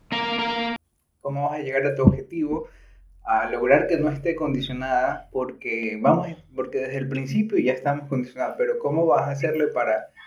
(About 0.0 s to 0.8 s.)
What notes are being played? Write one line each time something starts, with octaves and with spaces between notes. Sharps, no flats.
A#3 A#4
A#3 A#4